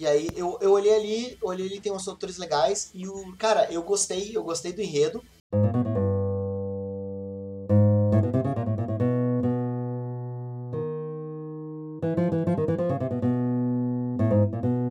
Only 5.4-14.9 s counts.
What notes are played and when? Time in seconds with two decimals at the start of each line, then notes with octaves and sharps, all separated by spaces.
5.53 G#2
5.63 A#2
5.74 B2
5.85 A2
5.95 G2
7.69 G#2
8.12 A2
8.23 B2
8.34 C3
8.44 C#3
8.56 A#2
8.66 A2
8.78 A#2
8.88 A2
9.00 B2
9.43 B2
10.73 D#3
12.02 E3
12.17 F3
12.32 E3
12.47 F3
12.57 D#3
12.68 E3
12.78 F3
12.89 C#3
13.00 C3
13.11 B2
13.22 B2
14.19 A2
14.31 G#2
14.53 A#2
14.63 B2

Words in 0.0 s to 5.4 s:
E aí eu, eu olhei ali, olhei ali, tem uns atores legais, e o. Cara, eu gostei, eu gostei do enredo.